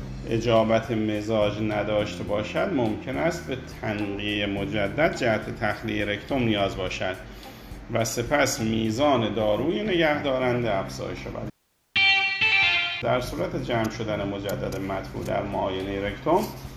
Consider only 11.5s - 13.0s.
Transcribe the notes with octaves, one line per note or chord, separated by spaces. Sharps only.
G4
A4
G4
F4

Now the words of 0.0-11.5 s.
اجابت مزاج نداشته باشد ممکن است به تنقیه مجدد جهت تخلیه رکتوم نیاز باشد و سپس میزان داروی نگهدارنده افزایش شود.